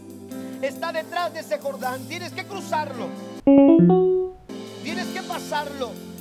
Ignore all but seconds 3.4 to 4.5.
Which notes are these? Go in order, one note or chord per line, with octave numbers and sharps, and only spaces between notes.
C#4
C#4
E4
F3
F#4